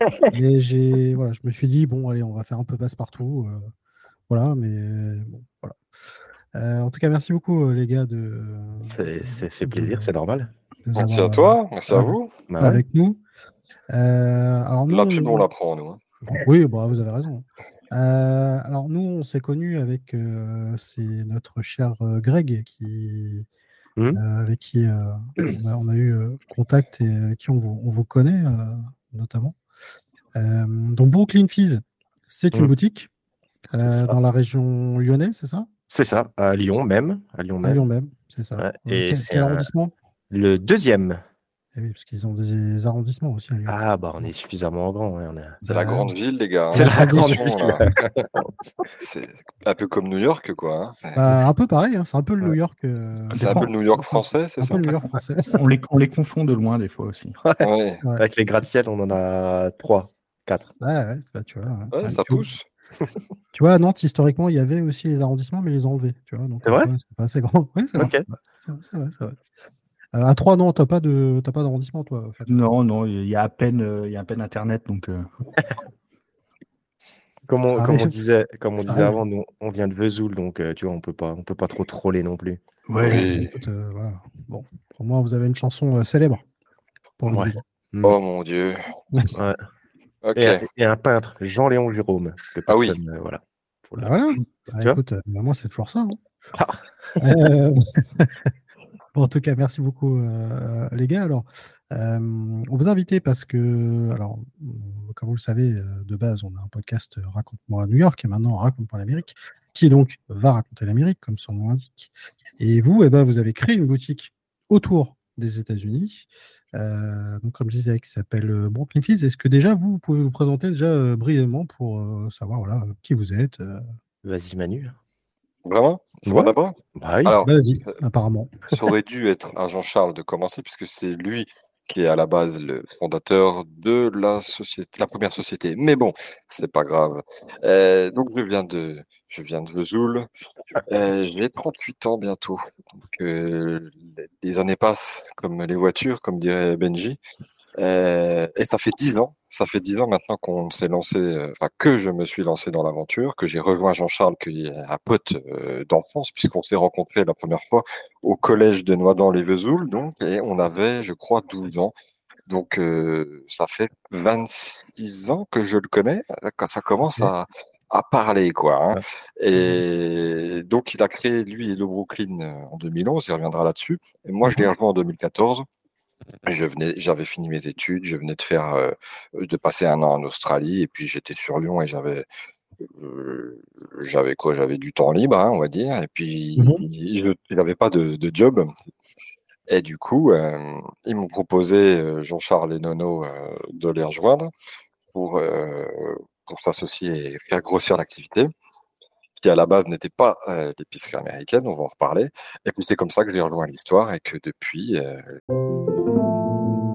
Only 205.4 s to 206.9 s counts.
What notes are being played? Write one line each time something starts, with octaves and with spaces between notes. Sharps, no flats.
C3 C5
F3
E3 A4
F4
A2 A#3
A3
F3
A#2
A2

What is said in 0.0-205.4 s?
mais j'ai, voilà, je me suis dit bon, allez, on va faire un peu passe-partout. Euh, voilà, mais bon, voilà. Euh, en tout cas, merci beaucoup les gars de. Ça fait plaisir, c'est normal. Merci à toi, merci à vous. Avec nous. Euh, alors Là, tout on l'apprend, nous. Hein. Oui, bah, vous avez raison. Euh, alors nous, on s'est connus avec euh, c'est notre cher Greg qui, mmh. avec qui on a, eu contact et qui on vous, on vous connaît notamment. donc Brooklyn Fizz, c'est une mmh. boutique dans la région lyonnaise, c'est ça? C'est ça, à Lyon même. À Lyon même, Lyon même c'est ça. et c'est arrondissement? Le deuxième. Eh oui, parce qu'ils ont des arrondissements aussi. Ah, bah on est suffisamment grand. C'est la grande ville, les gars. C'est la grande ville. c'est un peu comme New York, quoi. Hein. Bah, un peu pareil, hein. c'est un peu le New York. Euh, c'est un peu le New York français, c'est ça Un peu le New York français. on, les, on les confond de loin des fois aussi. Avec les gratte-ciel, on en a trois, quatre. Ouais, ouais, bah, tu vois. Hein. ça pousse. tu vois, à Nantes, historiquement, il y avait aussi les arrondissements, mais ils les ont enlevés. C'est vrai C'est pas assez grand. Oui, c'est vrai. C'est vrai, c'est vrai. Euh, à 3, non, t'as pas de pas d'arrondissement, toi. Non, non, il y a à peine, euh, il y a à peine Internet, donc. Euh. Comme on, comme on disait, comme on disait avant, nous, on vient de Vesoul, donc euh, tu vois, on peut pas, on peut pas trop troller non plus. Ouais. Oui. Écoute, euh, voilà. Bon, au moins vous avez une chanson euh, célèbre. Pour Ouais. dire. Oh mon dieu. Ouais. Ok. Et, et un peintre, Jean-Léon Jérôme, que Ah oui. personne, euh, voilà. Faut Bah voilà. Bah, écoute, euh, bah, moi c'est toujours ça. hein. Ah. Euh, en tout cas, merci beaucoup euh, les gars. Alors, euh, on vous a invité parce que, alors, euh, comme vous le savez, euh, de base, on a un podcast euh, Raconte-moi à New York et maintenant Raconte-moi l'Amérique, qui donc va raconter l'Amérique, comme son nom l'indique. Et vous, eh ben, vous avez créé une boutique autour des États-Unis. Euh, donc, comme je disais, qui s'appelle euh, Brooklyn Fizz. Est-ce que déjà vous, vous pouvez vous présenter déjà euh, brièvement pour euh, savoir voilà, qui vous êtes euh, Vas-y, Manu. Vraiment? C'est Ouais. moi d'abord? Bah oui. Alors, Vas-y, euh, apparemment. ça aurait dû être à Jean-Charles de commencer, puisque c'est lui qui est à la base le fondateur de la société, la première société. Mais bon, c'est pas grave. Euh, donc je viens de, je viens de Vesoul. Euh, j'ai 38 ans bientôt. Donc, euh, les- années passent comme les voitures, comme dirait Benji. Et ça fait 10 ans, ça fait 10 ans maintenant qu'on s'est lancé, euh, enfin que je me suis lancé dans l'aventure, que j'ai rejoint Jean-Charles, qui est un pote euh, d'enfance, puisqu'on s'est rencontrés la première fois au collège de Noidans-les-Vesoul, donc, et on avait, je crois, 12 ans. Donc, euh, ça fait 26 ans que je le connais, quand ça commence à, à parler, quoi. hein. Et donc, il a créé, lui, Hello Brooklyn en 2011, il reviendra là-dessus. Et moi, je l'ai rejoint en 2014. Je venais, j'avais fini mes études, je venais de faire, euh, de passer un an en Australie, et puis j'étais sur Lyon et j'avais, euh, j'avais quoi, j'avais du temps libre, hein, on va dire, et puis il n'avait pas de, de job. Et du coup, euh, ils m'ont proposé, Jean-Charles et Nono, de les rejoindre pour, pour s'associer et faire grossir l'activité, qui à la base n'était pas euh, l'épicerie américaine, on va en reparler. Et puis c'est comme ça que j'ai rejoint l'histoire et que depuis, euh,